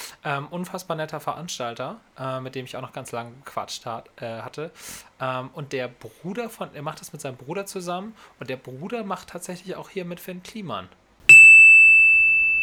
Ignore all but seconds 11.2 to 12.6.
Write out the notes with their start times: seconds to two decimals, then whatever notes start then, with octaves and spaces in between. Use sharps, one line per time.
11.29 E7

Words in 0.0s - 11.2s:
Ähm, unfassbar netter Veranstalter, äh, mit dem ich auch noch ganz lange gequatscht hat, äh, hatte. Ähm, und der Bruder von, er macht das mit seinem Bruder zusammen und der Bruder macht tatsächlich auch hier mit Finn Kliman.